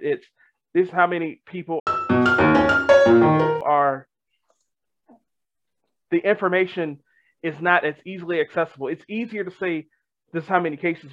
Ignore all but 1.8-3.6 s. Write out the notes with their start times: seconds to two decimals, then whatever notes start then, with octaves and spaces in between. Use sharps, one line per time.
1.87 E6
2.09 B2
2.26 F6
2.38 D#2
2.55 C#4
2.69 F6
2.89 C#5
3.06 A#2
3.21 D#3
3.39 A#4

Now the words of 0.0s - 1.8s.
It's this is how many people